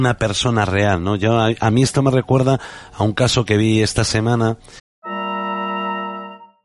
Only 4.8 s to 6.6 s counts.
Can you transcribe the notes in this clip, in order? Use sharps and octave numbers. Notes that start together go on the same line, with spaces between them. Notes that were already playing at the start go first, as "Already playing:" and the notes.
A#2 G3 E5 A#5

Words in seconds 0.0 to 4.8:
una persona real, ¿no? Yo, a, a, mí esto me recuerda a un caso que vi esta semana